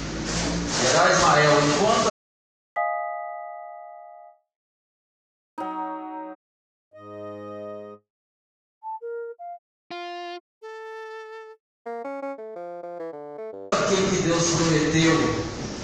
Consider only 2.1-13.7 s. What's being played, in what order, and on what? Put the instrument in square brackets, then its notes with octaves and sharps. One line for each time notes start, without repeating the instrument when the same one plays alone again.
[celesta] D#5 F5 G#5 D#6 B6
[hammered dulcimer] F#3 D#4
[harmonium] G#2 D#5
[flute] A5
A#4
F5
[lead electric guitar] F4
[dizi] A4
[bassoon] A#3
C#4
C#4
A3
F3
F3
E3
D3
A3
G2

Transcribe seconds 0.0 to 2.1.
Gerar Ismael, enquanto